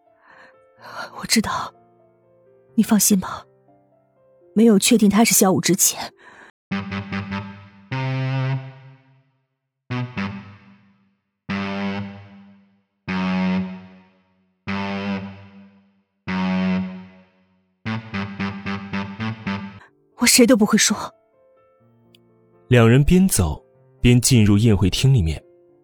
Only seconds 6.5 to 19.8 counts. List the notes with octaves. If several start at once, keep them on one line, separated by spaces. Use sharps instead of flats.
G2
G2
G2
G2
C3
B2
G2
G2
F#2
G2
F#2
A2
G2
G2
G2
G2
A2
G2